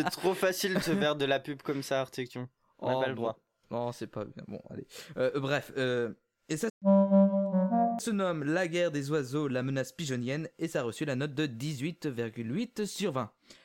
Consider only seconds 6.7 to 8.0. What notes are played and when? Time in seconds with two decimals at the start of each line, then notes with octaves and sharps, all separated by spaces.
6.84 G3
7.10 G3
7.31 G3
7.50 F#3
7.70 A#3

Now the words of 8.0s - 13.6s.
se nomme La guerre des oiseaux, la menace pigeonnienne, et ça a reçu la note de 18,8 sur 20.